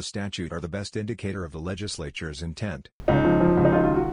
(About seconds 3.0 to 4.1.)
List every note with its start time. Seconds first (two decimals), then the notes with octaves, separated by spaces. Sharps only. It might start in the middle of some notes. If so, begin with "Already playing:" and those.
3.08 C#2 D#4
3.25 F3
3.41 F3
3.57 C#2
3.65 D#4
3.72 D#3 F4
3.84 F4
3.94 F#4